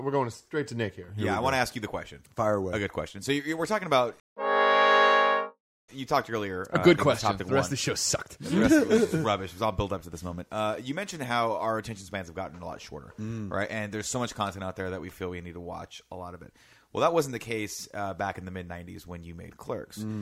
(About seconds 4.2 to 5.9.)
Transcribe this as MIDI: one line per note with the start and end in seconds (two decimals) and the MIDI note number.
4.40 5.43 56
4.40 5.43 60
4.40 5.43 68
4.40 5.43 70
4.40 5.43 73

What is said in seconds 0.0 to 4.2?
We're going straight to Nick here. Here Yeah, I go. want to ask you the question. Fire away. A good question. So you, we're talking about.